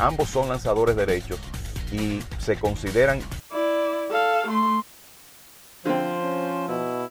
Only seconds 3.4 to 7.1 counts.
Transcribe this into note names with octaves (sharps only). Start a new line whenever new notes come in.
E4 D5
A4 F5
A3 C6
D3 F3 C4 C5
C#4
B2 E4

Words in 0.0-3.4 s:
Ambos son lanzadores derechos y se consideran